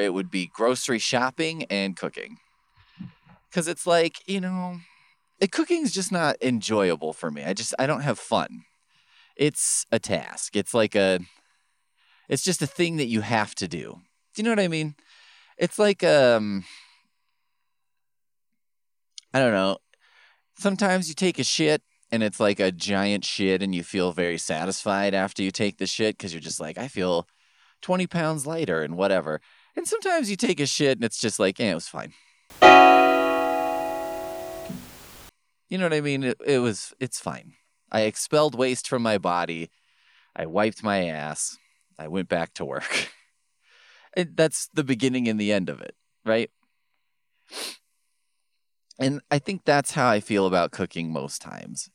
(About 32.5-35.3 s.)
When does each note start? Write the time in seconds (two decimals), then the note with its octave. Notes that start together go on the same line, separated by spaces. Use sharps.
32.62 C#4 E4 F#4 B4 D#5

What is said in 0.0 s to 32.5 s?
It would be grocery shopping and cooking. Cuz it's like, you know, it, cooking's just not enjoyable for me. I just I don't have fun. It's a task. It's like a it's just a thing that you have to do. Do you know what I mean? It's like um I don't know. Sometimes you take a shit and it's like a giant shit and you feel very satisfied after you take the shit because you're just like i feel 20 pounds lighter and whatever. And sometimes you take a shit and it's just like yeah it was fine.